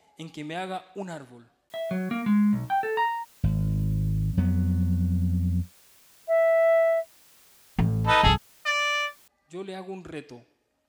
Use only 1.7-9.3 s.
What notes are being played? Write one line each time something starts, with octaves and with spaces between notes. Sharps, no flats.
E5
F#3
A#3
G#3
B1
G5
A4
A#5
G#1
F2 F#3 B3
E5
A1
D#4 A4 B4
C2 G2 G#4 A4
D5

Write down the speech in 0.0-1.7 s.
en que me haga un árbol.